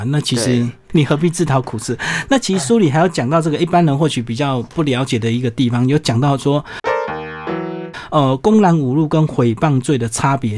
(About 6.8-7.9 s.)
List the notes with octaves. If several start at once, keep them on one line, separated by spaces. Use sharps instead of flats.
A4 A#4 C5 D5
D#2
E3 F#3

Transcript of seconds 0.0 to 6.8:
那其实。你何必自讨苦吃？那其实书里还有讲到这个一般人或许比较不了解的一个地方，有讲到说，